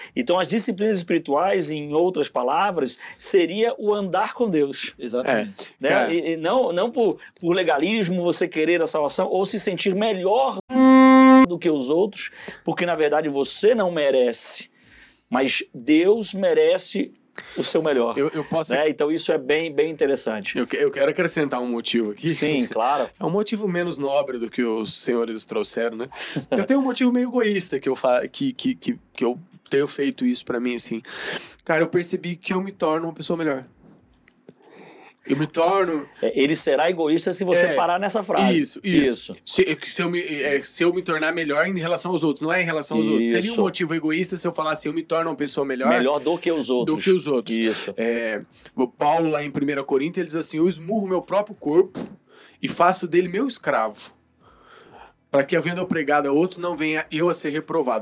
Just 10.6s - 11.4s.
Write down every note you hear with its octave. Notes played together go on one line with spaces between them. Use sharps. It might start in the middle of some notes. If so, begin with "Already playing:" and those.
C4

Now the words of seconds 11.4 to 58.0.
do que os outros, porque na verdade você não merece, mas Deus merece o seu melhor. Eu, eu posso. né? Então isso é bem, bem interessante. Eu, eu quero acrescentar um motivo aqui. Sim, claro. É um motivo menos nobre do que os senhores trouxeram, né? Eu tenho um motivo meio egoísta que eu, fa que, que, que, que eu tenho feito isso pra mim, assim. Cara, eu percebi que eu me torno uma pessoa melhor. Eu me torno. É, ele será egoísta se você É, parar nessa frase. Isso, isso. Se, se eu me, é, se eu me tornar melhor em relação aos outros, não é em relação aos outros. Seria um Isso. motivo egoísta se eu falasse eu me torno uma pessoa melhor, Melhor do que os outros. do que os outros. Isso. É, o Paulo, lá em 1 Coríntios, ele diz assim: Eu esmurro meu próprio corpo e faço dele meu escravo. Para que, havendo eu pregado a outros, não venha eu a ser reprovado.